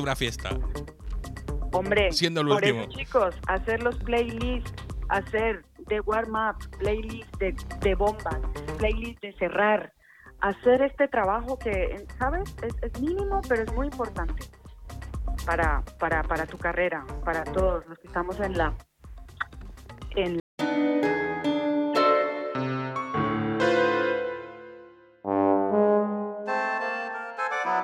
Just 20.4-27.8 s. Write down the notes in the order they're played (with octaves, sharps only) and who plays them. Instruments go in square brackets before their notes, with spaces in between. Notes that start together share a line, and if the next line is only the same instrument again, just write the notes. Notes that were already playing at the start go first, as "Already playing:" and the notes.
[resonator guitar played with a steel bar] B3 D4 D#4
E2 G#4
D4
D4 F#4 A4 C5 D5 D#5
[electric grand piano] C3
C#6
[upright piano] D2 A2
[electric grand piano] F4 B4 C5
[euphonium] G2
G#3
[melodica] A3 C4 C5 A5
A#3 A5
A#4
A4 C5 G#5
D5 F#5 D6
F#3 B3 E4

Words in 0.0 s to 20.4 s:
una fiesta. Hombre, Siendo el por último. eso, chicos, hacer los playlists, hacer de warm-up, playlists de, de bombas, playlists de cerrar, hacer este trabajo que, ¿sabes? Es, es mínimo, pero es muy importante para, para, para tu carrera, para todos los que estamos en la, en